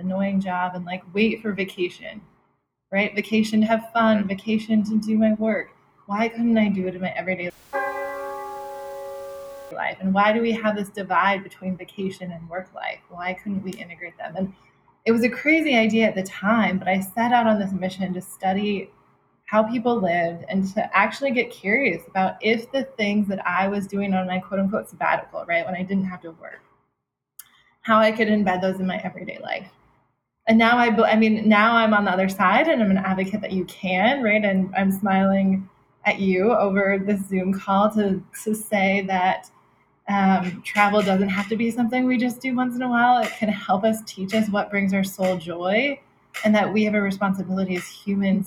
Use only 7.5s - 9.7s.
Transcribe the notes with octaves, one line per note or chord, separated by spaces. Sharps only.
C#4 G4 C5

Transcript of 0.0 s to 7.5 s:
annoying job and like wait for vacation? Right? Vacation to have fun mm-hmm. vacation to do my work. Why couldn't i do it in my everyday